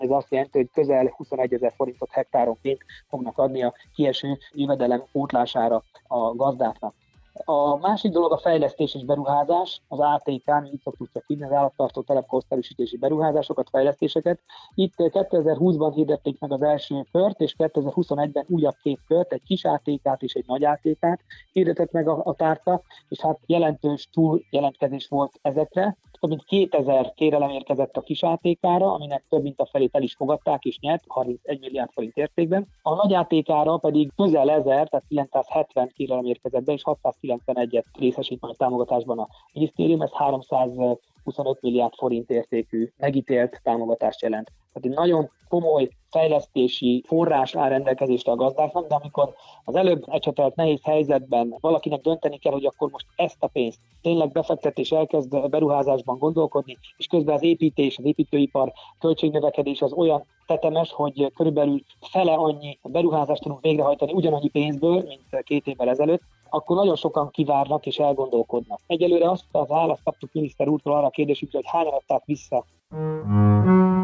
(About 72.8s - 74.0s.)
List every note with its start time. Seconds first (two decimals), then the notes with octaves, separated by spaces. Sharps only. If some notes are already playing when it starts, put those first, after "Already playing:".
72.91 D#3
73.23 G#2
73.65 F#3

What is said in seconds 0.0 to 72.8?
ez azt jelenti, hogy közel 21 ezer forintot hektáronként fognak adni a kieső jövedelem pótlására a gazdáknak. A másik dolog a fejlesztés és beruházás, az ATK-n, így szoktuk csak hívni, az állattartó telepkorszerűsítési beruházásokat, fejlesztéseket. Itt eh, 2020-ban hirdették meg az első kört, és 2021-ben újabb két kört, egy kis ATK-t és egy nagy ATK-t hirdetett meg a, a tárca, és hát jelentős túljelentkezés volt ezekre. Több mint 2000 kérelem érkezett a kis ATK-ra, aminek több mint a felét el is fogadták, és nyert 31 milliárd forint értékben. A nagy ATK-ra pedig közel 1000, tehát 970 kérelem érkezett be, és 690 91-et részesítmény támogatásban a minisztérium, ez 325 milliárd forint értékű megítélt támogatást jelent. Tehát egy nagyon komoly fejlesztési forrás áll rendelkezésre a gazdáknak, de amikor az előbb ecsetelt nehéz helyzetben valakinek dönteni kell, hogy akkor most ezt a pénzt tényleg befektetés elkezd beruházásban gondolkodni, és közben az építés, az építőipar költségnövekedés az olyan tetemes, hogy körülbelül fele annyi beruházást tudunk végrehajtani ugyanannyi pénzből, mint két évvel ezelőtt, akkor nagyon sokan kivárnak és elgondolkodnak. Egyelőre azt az választ kaptuk miniszter úrtól arra a kérdésükre, hogy hányan adták vissza